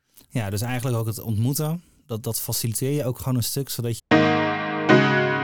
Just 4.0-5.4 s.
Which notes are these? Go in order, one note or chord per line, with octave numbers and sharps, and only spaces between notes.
G#2 D#3 A#3 D#4
C#3 G#3 D#4 F#4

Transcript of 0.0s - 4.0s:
Ja, dus eigenlijk ook het ontmoeten, dat, dat faciliteer je ook gewoon een stuk, zodat